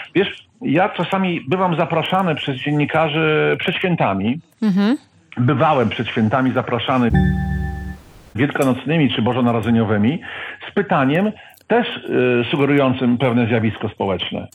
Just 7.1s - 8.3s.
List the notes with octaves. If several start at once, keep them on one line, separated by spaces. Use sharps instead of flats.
C#2 F#2 D3 F#3 G5 A6